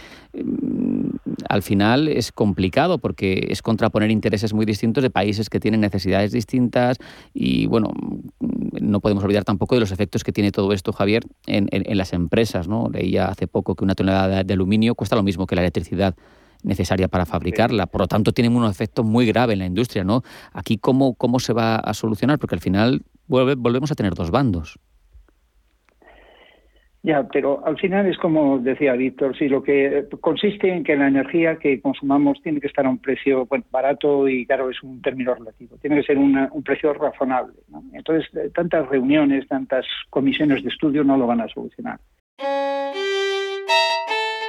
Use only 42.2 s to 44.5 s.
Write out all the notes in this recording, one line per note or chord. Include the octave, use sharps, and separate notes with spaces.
C#4
G4
E5 A#5
A4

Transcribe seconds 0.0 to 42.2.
Mm, al final es complicado porque es contraponer intereses muy distintos de países que tienen necesidades distintas y, bueno, no podemos olvidar tampoco de los efectos que tiene todo esto, Javier, en, las empresas. ¿no? Leía hace poco que una tonelada de aluminio cuesta lo mismo que la electricidad necesaria para fabricarla. Por lo tanto, tienen un efecto muy grave en la industria. ¿no? Aquí, ¿cómo, cómo se va a solucionar? Porque al final volvemos a tener dos bandos. Ya, pero al final es como decía Víctor, si lo que consiste en que la energía que consumamos tiene que estar a un precio bueno, barato y claro, es un término relativo, tiene que ser un precio razonable. Entonces, eh, tantas reuniones, tantas comisiones de estudio no lo van a solucionar.